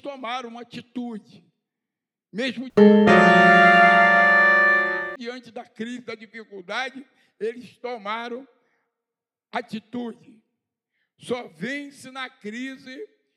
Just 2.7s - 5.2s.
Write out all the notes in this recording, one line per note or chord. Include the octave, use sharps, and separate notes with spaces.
G#3 A4
F3 F#3 D5 D#5 F5